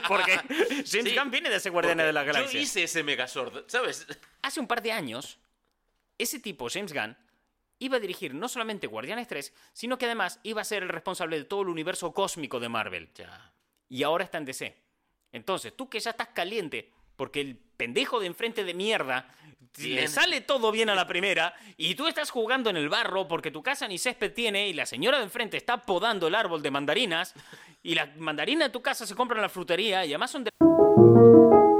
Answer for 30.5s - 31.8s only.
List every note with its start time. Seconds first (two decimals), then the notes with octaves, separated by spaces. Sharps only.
30.61 E4
30.79 G#4
30.97 A#2
31.15 A#3
31.33 E4
31.51 G#4